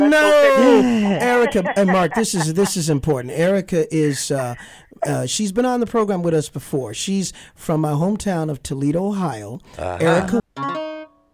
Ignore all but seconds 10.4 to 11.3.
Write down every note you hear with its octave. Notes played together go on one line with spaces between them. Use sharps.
C#3
C#4
F3
D#4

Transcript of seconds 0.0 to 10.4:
Let's Go Fitness. no, Erica and Mark. This is this is important. Erica is uh, uh, she's been on the program with us before. She's from my hometown of Toledo, Ohio. Uh-huh. Erica